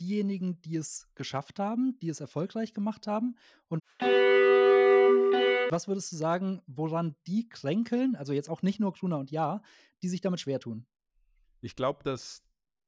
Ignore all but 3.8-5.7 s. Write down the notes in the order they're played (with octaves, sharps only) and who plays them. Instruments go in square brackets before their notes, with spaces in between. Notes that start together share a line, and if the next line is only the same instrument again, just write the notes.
[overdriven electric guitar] B3 [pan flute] G4
[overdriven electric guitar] B3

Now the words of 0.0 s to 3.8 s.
diejenigen, die es geschafft haben, die es erfolgreich gemacht haben? Und